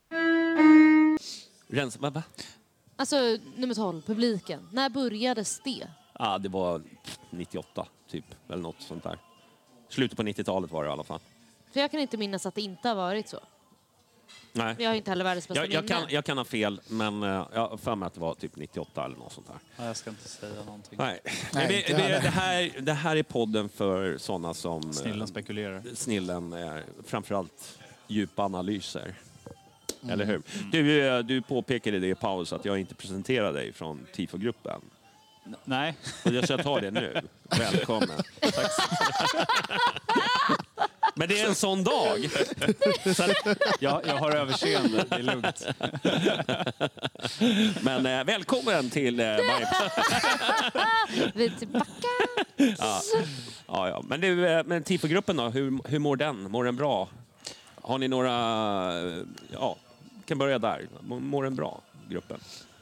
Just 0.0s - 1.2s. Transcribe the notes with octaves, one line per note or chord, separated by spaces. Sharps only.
E4
D#4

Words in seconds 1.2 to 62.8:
Rens, va, va? Alltså nummer 12, publiken. När började det? Ja, det var 98 typ, eller något sånt där. Slutet på 90-talet var det i alla fall. För jag kan inte minnas att det inte har varit så. Nej. Men jag har inte heller världens bästa Jag, jag, minne. kan, jag kan ha fel, men eh, jag har för mig att det var typ 98 eller något sånt där. Ja, jag ska inte säga någonting. Nej, Nej, det, inte det, heller. det, här, det här är podden för sådana som... eh, Snillen spekulerar. Snillen, eh, framförallt djupa analyser. Mm. Eller hur? Du, eh, du påpekade det i paus att jag inte presenterade dig från TIFO-gruppen. Nej, Och jag ska ta det nu. Välkommen. Tack. Men det är en sån dag. Så jag, jag har överseende. Det är lugnt. men eh, välkommen till eh, Vi är tillbaka. Ja, ja. Men, du, eh, men TIFO-gruppen då, hur, hur mår den? Mår den bra? Har ni några... eh, Ja, kan börja där. Mår den bra, gruppen?